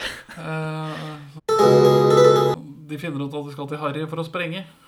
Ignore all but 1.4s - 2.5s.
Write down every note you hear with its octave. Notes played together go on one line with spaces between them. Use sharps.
A4
C#2 B2 G#3 G#4
G#4
A4
B4
A4
G#4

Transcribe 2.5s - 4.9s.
de finner ut at de skal til Harry for å sprenge,